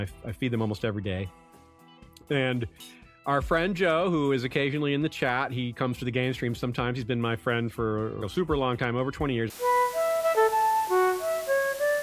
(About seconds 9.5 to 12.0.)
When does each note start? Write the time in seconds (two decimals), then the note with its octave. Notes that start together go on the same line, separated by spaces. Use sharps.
9.60 B4
9.94 E5
10.23 E5
10.36 A4
10.51 A5
10.89 F#4
11.20 E5
11.47 C#5
11.79 D5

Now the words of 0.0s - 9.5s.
I, I feed them almost every day. And our friend Joe, who is occasionally in the chat, he comes to the game stream sometimes. He's been my friend for a super long time, over 20 years.